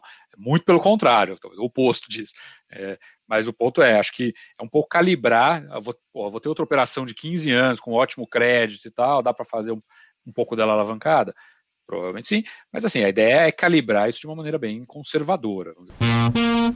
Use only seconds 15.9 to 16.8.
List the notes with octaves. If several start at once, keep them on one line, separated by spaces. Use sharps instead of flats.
A#2
A#3